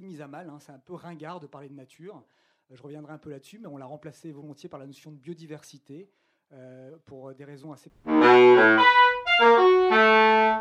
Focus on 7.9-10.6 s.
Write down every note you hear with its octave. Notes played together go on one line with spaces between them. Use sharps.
D#2
B2
A2
B4
F5
A#3
F#4
A3